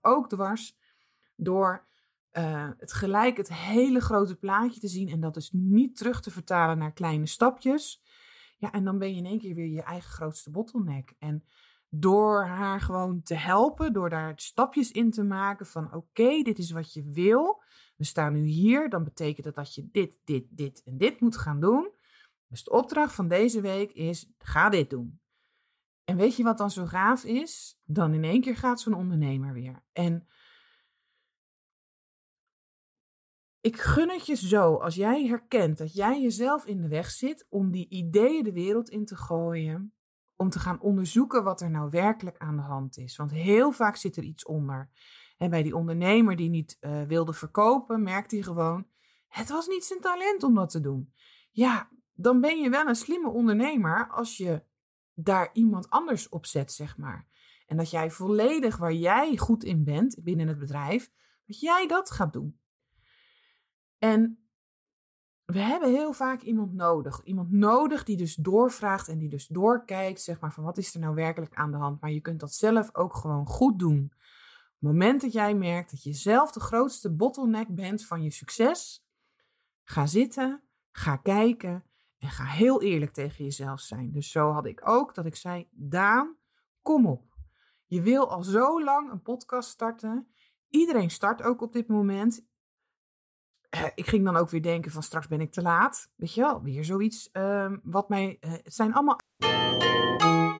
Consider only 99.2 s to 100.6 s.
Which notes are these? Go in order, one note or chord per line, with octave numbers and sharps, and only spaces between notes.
F2 G#2 B2 A#3 A4 D#5 G7
F4 A#4
E3 G#4 C#6 D#6